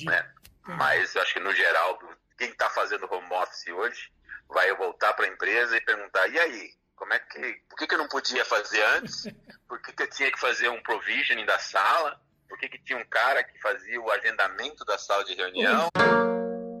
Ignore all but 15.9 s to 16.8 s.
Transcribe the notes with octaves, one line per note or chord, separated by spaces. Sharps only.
F#3 A#3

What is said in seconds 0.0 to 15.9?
Né? Entendi. Mas eu acho que no geral, quem está fazendo home office hoje vai voltar para a empresa e perguntar, e aí, como é que, por que, que eu não podia fazer antes? Por que, que eu tinha que fazer um provisioning da sala? Por que, que tinha um cara que fazia o agendamento da sala de reunião?